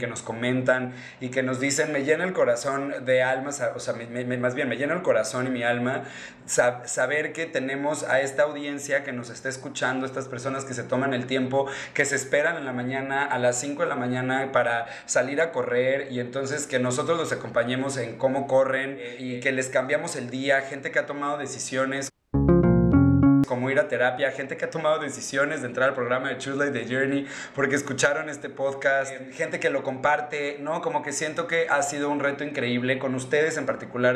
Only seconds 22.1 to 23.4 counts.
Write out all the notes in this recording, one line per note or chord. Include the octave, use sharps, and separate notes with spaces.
C#2 C#3
F3
C2 A#2 F3
F2 C3 C#4
C#3 C#4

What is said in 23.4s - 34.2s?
como ir a terapia, gente que ha tomado decisiones de entrar al programa de Choose Like the Journey porque escucharon este podcast, gente que lo comparte, ¿no? Como que siento que ha sido un reto increíble. Con ustedes en particular,